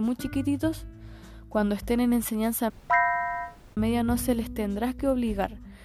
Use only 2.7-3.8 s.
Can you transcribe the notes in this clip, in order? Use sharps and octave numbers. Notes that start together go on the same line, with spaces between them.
F5 B5 E6 G6 A#6 C7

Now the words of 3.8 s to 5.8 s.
media no se les tendrá que obligar,